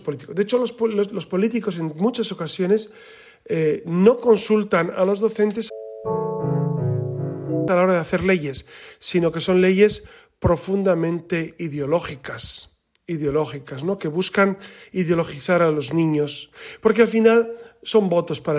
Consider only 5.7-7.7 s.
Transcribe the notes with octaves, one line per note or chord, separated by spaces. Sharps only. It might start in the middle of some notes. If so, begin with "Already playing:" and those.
Already playing: A4 C#5 E5
D#3 F#3 A4 C#5 E5 A5 C#6
C#3 E3
A2 C#3 F#4 B4 D#5
C#3 E3
D#4 F#4 B4 E5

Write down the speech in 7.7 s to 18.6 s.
a la hora de hacer leyes, sino que son leyes profundamente ideológicas ideológicas, ¿no? que buscan ideologizar a los niños, porque al final son votos para